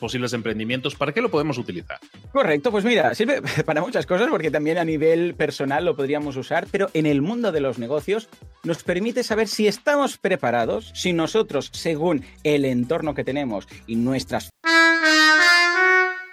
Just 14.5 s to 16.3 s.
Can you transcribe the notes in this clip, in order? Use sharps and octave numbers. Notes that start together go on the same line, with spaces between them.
E4
D#4
F4
F#4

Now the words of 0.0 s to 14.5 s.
posibles emprendimientos, ¿para qué lo podemos utilizar? Correcto, pues mira, sirve para muchas cosas porque también a nivel personal lo podríamos usar, pero en el mundo de los negocios nos permite saber si estamos preparados, si nosotros, según el entorno que tenemos y nuestras